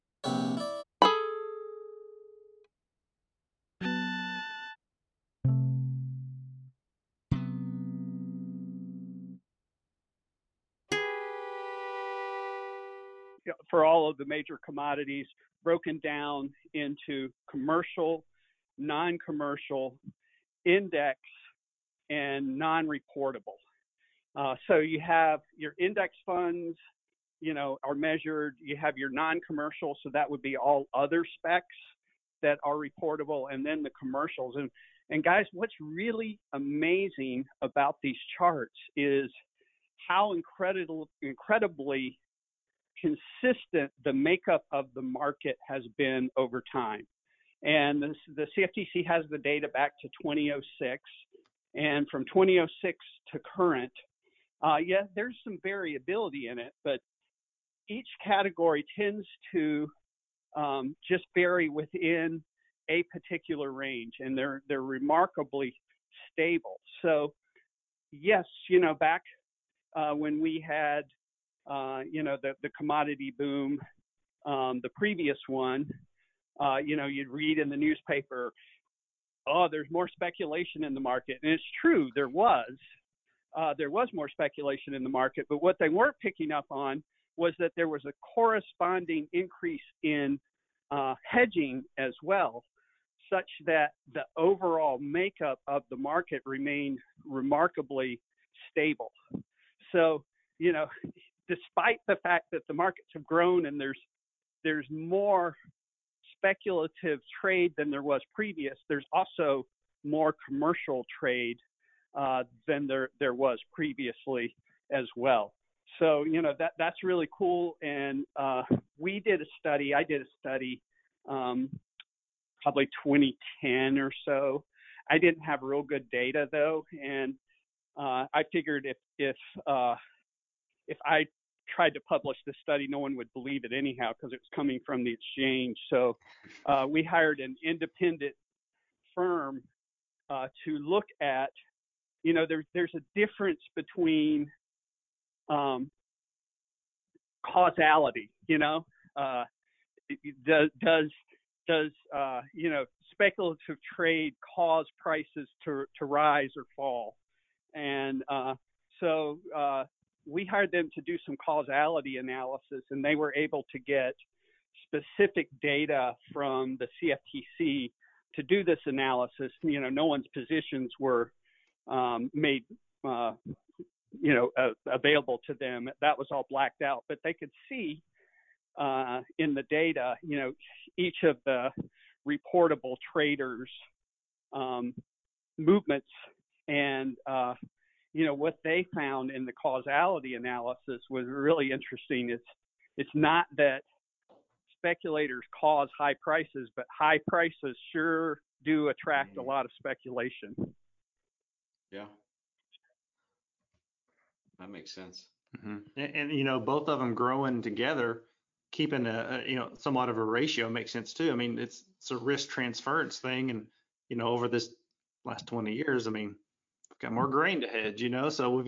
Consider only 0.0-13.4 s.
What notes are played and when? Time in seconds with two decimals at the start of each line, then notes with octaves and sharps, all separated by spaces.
0.24 A#1 C3 C4 B4 C#5
0.57 E4 D5
1.02 G#4 A4 B5
3.81 F#3 B3 A5 F#6
5.45 C3 A3
7.31 C3 F#3 B3
10.92 G4 G#4 B4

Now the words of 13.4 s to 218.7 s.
for all of the major commodities broken down into commercial non-commercial index and non-reportable. Uh, so you have your index funds, you know, are measured. You have your non-commercial, so that would be all other specs that are reportable, and then the commercials. And and guys, what's really amazing about these charts is how incredible, incredibly consistent the makeup of the market has been over time. And the, CFTC has the data back to 2006. And from 2006 to current, uh, yeah, there's some variability in it, but each category tends to um, just vary within a particular range, and they're they're remarkably stable. So, yes, you know, back uh, when we had, uh, you know, the the commodity boom, um, the previous one, uh, you know, you'd read in the newspaper, oh, there's more speculation in the market. And it's true, there was. Uh, there was more speculation in the market, but what they weren't picking up on was that there was a corresponding increase in uh, hedging as well, such that the overall makeup of the market remained remarkably stable. So, you know, despite the fact that the markets have grown and there's there's more speculative trade than there was previous, there's also more commercial trade uh, than there there was previously as well. So you know that that's really cool. And uh, we did a study. I did a study, um, probably 2010 or so. I didn't have real good data though, and uh, I figured if if uh, if I tried to publish this study, no one would believe it anyhow because it was coming from the exchange. So uh, we hired an independent firm uh, to look at, you know, there's there's a difference between um, causality, you know, uh, does does does uh, you know speculative trade cause prices to to rise or fall, and uh, so uh, we hired them to do some causality analysis, and they were able to get specific data from the CFTC to do this analysis. You know, no one's positions were um, made uh, you know, uh, available to them. That was all blacked out, but they could see uh, in the data, you know, each of the reportable traders um, movements and uh, you know what they found in the causality analysis was really interesting. It's it's not that speculators cause high prices, but high prices sure do attract mm-hmm. a lot of speculation. Yeah, that makes sense. Mm-hmm. And, and, you know, both of them growing together, keeping a, a, you know somewhat of a ratio makes sense too. I mean, it's it's a risk transference thing, and you know, over this last 20 years, I mean, we've got more grain to hedge, you know, so we've